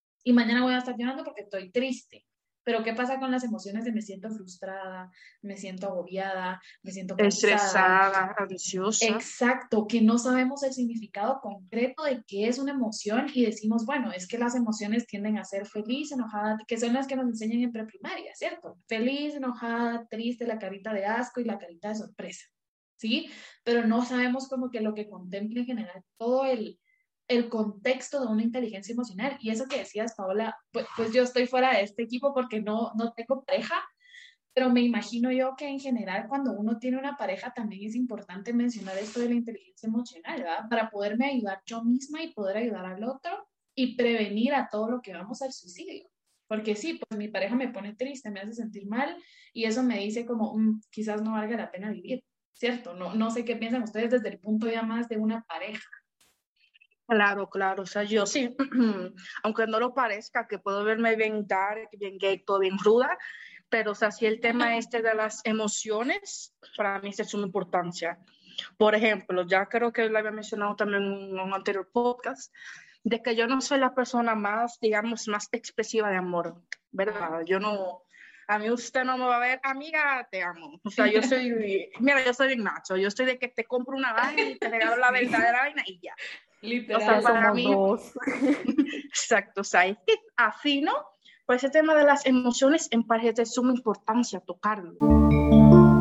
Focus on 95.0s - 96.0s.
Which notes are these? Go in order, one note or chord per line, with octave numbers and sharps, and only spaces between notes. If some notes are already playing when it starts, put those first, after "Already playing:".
Already playing: D3 A3 D4
D2
D3
A3
F4